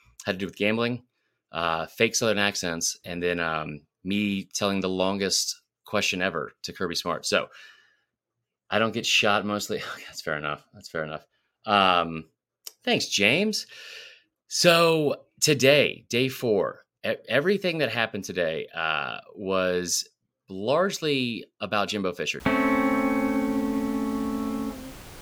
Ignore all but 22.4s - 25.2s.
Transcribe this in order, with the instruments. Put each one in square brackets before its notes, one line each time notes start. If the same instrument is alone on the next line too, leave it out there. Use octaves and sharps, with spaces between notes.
[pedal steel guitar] A3 C#4 [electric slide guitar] C4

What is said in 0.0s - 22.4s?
had to do with gambling, uh, fake Southern accents, and then um, me telling the longest question ever to Kirby Smart. So I don't get shot mostly. That's fair enough. That's fair enough. Um, thanks, James. So today, day four, everything that happened today uh, was largely about Jimbo Fisher.